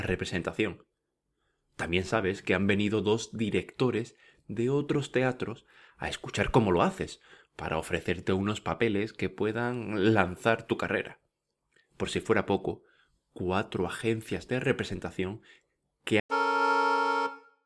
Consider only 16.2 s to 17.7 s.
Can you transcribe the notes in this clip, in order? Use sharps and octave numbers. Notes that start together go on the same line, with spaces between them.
C#4 A4 A#4